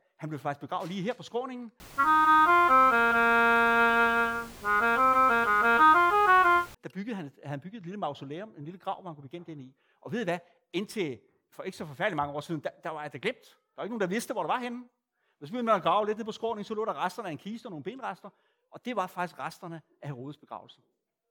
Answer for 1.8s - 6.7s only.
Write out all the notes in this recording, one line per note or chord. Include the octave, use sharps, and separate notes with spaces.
C#4
D#4
D#4
F4
C4
A#3
A#3
G#3
A#3
C4
C4
A#3
G#3
A#3
D#4
F4
G#4
F#4
F4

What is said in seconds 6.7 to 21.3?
Der byggede han, han byggede et lille mausoleum, en lille grav, hvor han kunne begynde den i. Og ved I hvad? Indtil for ikke så forfærdeligt mange år siden, der, der var det glemt. Der var ikke nogen, der vidste, hvor det var henne. Hvis vi at grave lidt ned på skråningen, så lå der resterne af en kiste og nogle benrester. Og det var faktisk resterne af Herodes begravelse.